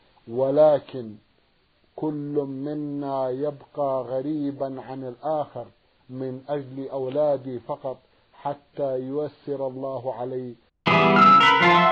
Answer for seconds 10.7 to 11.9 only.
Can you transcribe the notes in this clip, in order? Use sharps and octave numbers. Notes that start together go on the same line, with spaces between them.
E3 G3 B3 E4 G#4
C#3 E6 F6
A#4 B4
F3 F4 A5
E5 F#5 C6 E6